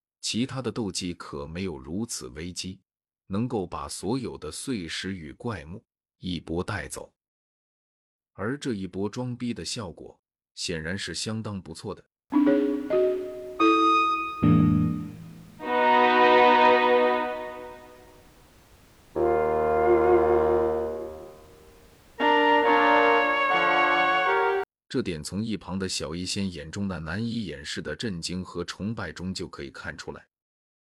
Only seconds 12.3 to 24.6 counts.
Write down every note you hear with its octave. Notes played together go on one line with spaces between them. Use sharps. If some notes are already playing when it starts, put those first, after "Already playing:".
C4 D4 D#4
D#4 G#4 C#5
F#4 D#5
E4 A4 D#6
F2 A2 E3 G#3 A#3 D4
B3 D#4 F#4 B4
D#2 F4
D4 A#4 A#5
A#2 D4 C#5
D3 F3 F#5 C#6
G4 A#4